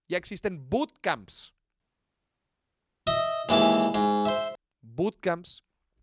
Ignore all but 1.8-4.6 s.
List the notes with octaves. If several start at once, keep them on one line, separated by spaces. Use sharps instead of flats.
D#5 E5 D#6
D#2 E3 G#3 E5 A5
G#2
C5 E5